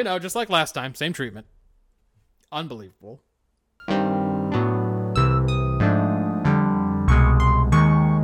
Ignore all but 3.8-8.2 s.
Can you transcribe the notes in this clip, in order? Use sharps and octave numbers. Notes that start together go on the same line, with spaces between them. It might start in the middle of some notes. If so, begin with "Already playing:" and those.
Already playing: F6
G2 D#3 G3 C4
A2 F#3 B3 D4
C2 C3 E3 E6
D#6
G#2 F3 A3 D4
F2 D3 G3
C2 B2 G#3 C#6
C6
D#2 D#3 G#3 C#6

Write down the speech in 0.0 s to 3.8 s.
You know, just like last time, same treatment. Unbelievable.